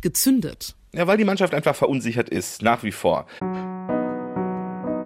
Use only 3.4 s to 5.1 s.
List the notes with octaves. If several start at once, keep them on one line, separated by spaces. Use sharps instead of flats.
F#3
B3 D#4
F#3
B3 D#4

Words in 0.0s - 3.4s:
gezündet? Ja, weil die Mannschaft einfach verunsichert ist, nach wie vor.